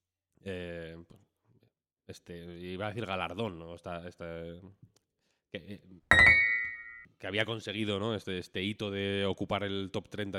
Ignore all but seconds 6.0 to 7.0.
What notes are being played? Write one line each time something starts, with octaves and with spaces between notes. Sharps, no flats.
A#6
B6
C#7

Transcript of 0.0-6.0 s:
eh, este iba a decir galardón, ¿no? Que,